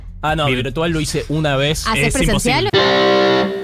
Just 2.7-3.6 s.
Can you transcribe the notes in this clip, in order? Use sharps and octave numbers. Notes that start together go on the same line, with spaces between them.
G3 C5